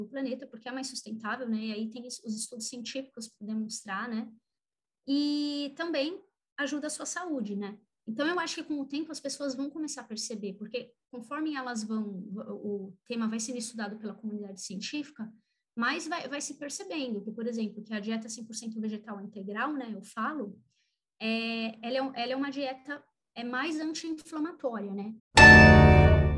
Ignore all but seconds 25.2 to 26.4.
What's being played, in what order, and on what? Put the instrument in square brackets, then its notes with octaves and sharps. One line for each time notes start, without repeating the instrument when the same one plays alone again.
[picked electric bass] F1 [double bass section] D2 [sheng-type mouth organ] D#4 F#4 D5 [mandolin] A5